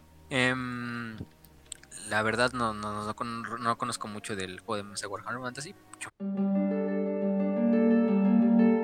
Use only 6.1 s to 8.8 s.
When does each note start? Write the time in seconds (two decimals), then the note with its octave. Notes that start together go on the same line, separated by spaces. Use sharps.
6.20 G3
6.37 G3
6.55 D4
6.71 A4
6.88 A4
7.06 D4
7.22 G3
7.40 D4
7.56 A#3
7.73 A4
7.90 A4
8.08 G3
8.25 A#3
8.42 G3
8.59 A4